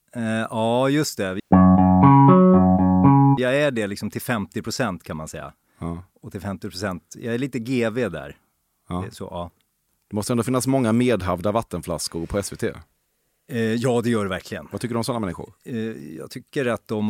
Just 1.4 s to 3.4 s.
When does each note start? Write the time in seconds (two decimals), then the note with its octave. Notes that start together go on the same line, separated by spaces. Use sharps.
1.52 F#2
1.78 F#2
2.03 C#3
2.28 F#3
2.54 F#2
2.79 F#2
3.04 C#3